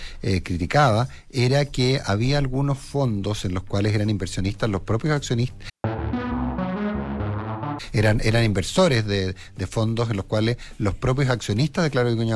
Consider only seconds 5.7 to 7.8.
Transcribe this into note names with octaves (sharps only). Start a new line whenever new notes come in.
A2
D2
B3
C2
F#3
G#3
C#2
G#2
A2
D3